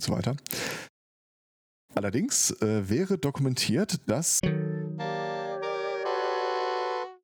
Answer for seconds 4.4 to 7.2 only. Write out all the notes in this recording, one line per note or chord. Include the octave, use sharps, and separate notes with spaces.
D#3 F#3 A4
A#3 G4 C#5 D5 A5
A#4 A#5 D6
F#4 A4 B4 C6